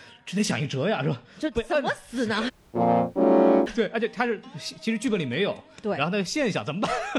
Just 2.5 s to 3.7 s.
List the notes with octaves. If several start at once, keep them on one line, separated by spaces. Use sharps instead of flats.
F2 A#2 F3
F#3 G3 A3 C#4 D#4 F4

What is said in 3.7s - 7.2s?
对，而且他是其实剧本里没有，对，然后他现想怎么办？